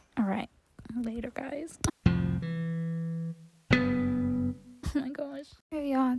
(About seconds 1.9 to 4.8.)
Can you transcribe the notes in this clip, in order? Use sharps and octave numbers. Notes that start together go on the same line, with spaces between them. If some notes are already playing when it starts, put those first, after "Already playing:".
C2 F2 A2 F3
E3
F#1 G2 B2 B3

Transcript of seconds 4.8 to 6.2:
Oh my gosh. Hey, y'all.